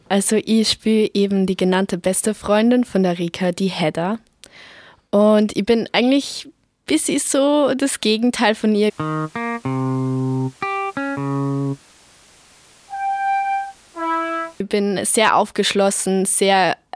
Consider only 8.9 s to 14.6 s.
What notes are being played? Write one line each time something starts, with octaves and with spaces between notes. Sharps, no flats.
D#3
A#3
C3
G4
C#4
C#3
G5
E4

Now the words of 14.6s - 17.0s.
Ich bin sehr aufgeschlossen, sehr,